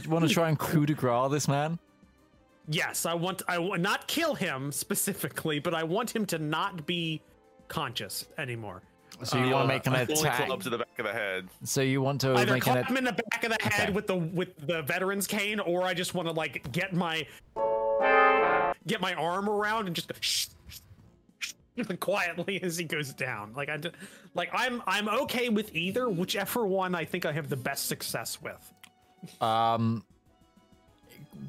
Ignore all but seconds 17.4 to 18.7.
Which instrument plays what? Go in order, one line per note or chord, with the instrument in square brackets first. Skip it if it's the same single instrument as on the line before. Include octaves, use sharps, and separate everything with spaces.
[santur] A3 C#5
[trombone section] G#3 C4 A4 [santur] G5 D#6
[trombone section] A2 D3 F3 [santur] C#5